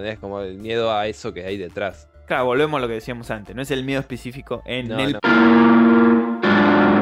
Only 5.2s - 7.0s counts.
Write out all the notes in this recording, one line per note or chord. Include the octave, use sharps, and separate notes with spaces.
A#3 E4 F4 A#4
G#2 G#3 D4 F4 F#4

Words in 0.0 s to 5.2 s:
Es como el miedo a eso que hay detrás. Claro, volvemos a lo que decíamos antes. No es el miedo específico en No, el no.